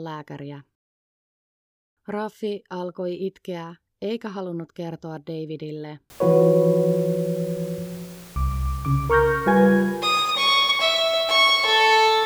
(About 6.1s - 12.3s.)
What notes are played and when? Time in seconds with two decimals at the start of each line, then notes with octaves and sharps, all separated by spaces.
6.20 E3 F3 F#4 B4 C#5
8.36 C2 D6
8.85 C#3 D6
9.10 A#4 C#6 F6 G6 A#6
9.46 G3 F4 B4 G#5 G#6
10.02 D#6
10.37 C#6
10.81 E5
11.29 C#6
11.66 A4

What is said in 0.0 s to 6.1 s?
lääkäriä. Raffi alkoi itkeä, eikä halunnut kertoa Davidille,